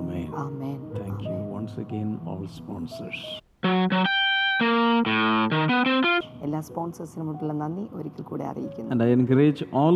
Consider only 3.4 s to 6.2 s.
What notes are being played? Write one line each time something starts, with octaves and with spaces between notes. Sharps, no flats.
F#3
F#3
G5
A#3
A2
D#3
B3
C4
F4